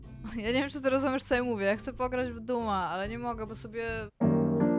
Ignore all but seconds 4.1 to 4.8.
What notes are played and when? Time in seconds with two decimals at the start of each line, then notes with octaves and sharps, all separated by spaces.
4.20 F#2 D#3 G3 A#3 C#4
4.60 F3 A#3 D4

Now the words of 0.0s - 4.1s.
Ja nie wiem, czy ty rozumiesz, co ja mówię. Ja chcę pograć w Duma, ale nie mogę, bo sobie